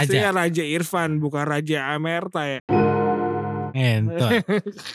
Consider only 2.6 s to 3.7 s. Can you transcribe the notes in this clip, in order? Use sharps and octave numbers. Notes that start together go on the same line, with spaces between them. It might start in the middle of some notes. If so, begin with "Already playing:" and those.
G#2 D3 F3 F#4 A#4 D#7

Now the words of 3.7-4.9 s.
Entot.